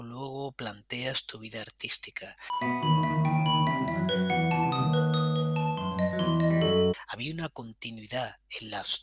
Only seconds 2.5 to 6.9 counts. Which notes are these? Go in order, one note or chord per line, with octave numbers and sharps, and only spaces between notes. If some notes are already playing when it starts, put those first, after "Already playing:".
Already playing: B5
B2 B3 E5
D#2 D#3 B5
D#2 D#3
E5
D#2 D#3
D#2 D#3 G5
D#2 D#3
B5
D#2 D#3
C2 C3 E5
E2 E3
E5
F#2 F#3
F#2 F#3 B4
E2 E3 F#5
E2 E3 A5
C2 C3
D#6
D#2 D#3
B4
D#6
B4
A5
F#2 C6
F#2
D#5
F#3
E2 E3 C6
D#5
G3
F#2 F#3 A4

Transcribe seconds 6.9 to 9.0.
Había una continuidad en las